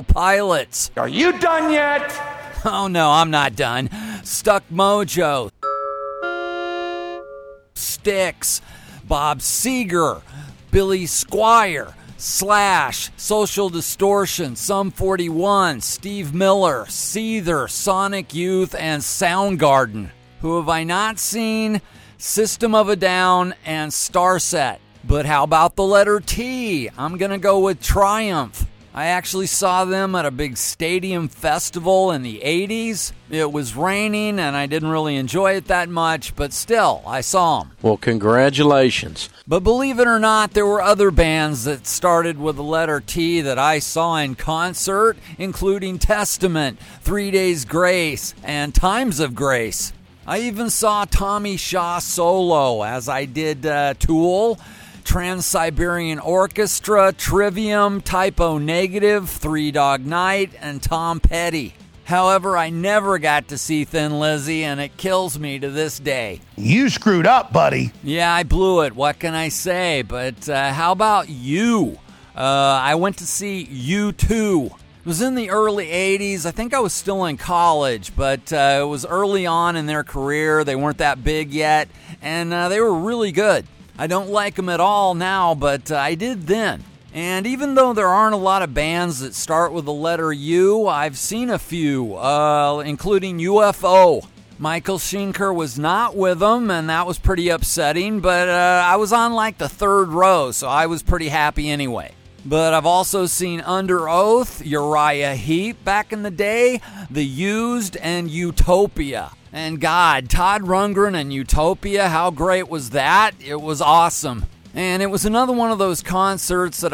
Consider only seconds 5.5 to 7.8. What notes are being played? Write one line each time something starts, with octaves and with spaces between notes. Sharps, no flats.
G#4 C#5 D6 E6
F4 F6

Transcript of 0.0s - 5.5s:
Pilots. Are you done yet? Oh no, I'm not done. Stuck Mojo,